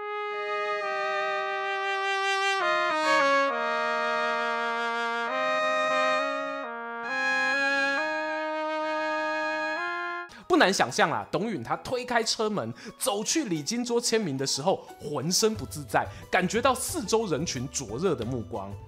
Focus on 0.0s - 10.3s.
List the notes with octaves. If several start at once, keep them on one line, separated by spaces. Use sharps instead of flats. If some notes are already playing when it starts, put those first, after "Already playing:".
Already playing: G#4
D#5
G4
F4 D#5
D#4
C#5
C#4
A#3 D#5
C4 D#5
C4
C4
C#4
A#3
C4 G#5
C#4
D#4
G#5
F4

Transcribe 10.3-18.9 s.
不难想象啊，董允他推开车门走去礼金桌签名的时候，浑身不自在，感觉到四周人群灼热的目光，